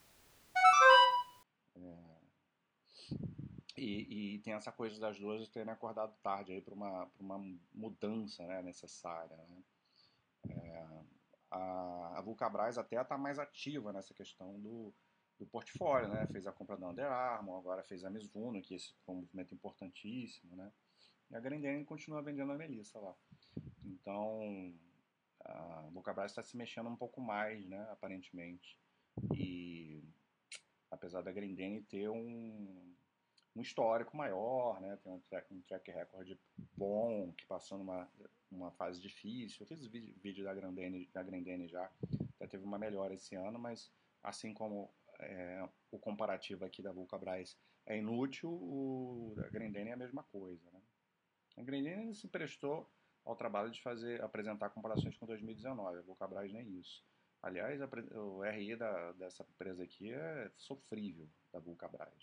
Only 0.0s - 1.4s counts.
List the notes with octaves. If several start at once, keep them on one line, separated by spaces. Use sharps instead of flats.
F#5
E6
D6
C5
B5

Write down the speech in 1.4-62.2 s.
é, e, e, tem essa coisa das duas terem acordado tarde aí para uma, uma mudança né, necessária. Né? É, a, a Vulcabras até está mais ativa nessa questão do, do portfólio, né? Fez a compra da Under Armour, agora fez a Mizuno, que esse foi um movimento importantíssimo, né? E a Grendene continua vendendo a Melissa lá. Então, a Vulcabras está se mexendo um pouco mais, né? Aparentemente. E apesar da Grendene ter um um histórico maior, né? Tem um track, um track record bom, que passou numa uma fase difícil. Eu fiz vídeo, da Grandene, da Grandene já, já teve uma melhora esse ano, mas assim como é, o comparativo aqui da Vulcabras é inútil, o da Grandene é a mesma coisa, né? A Grandene se prestou ao trabalho de fazer apresentar comparações com 2019. A Vulcabras nem isso. Aliás, a, o RI da, dessa empresa aqui é sofrível, da Vulcabras.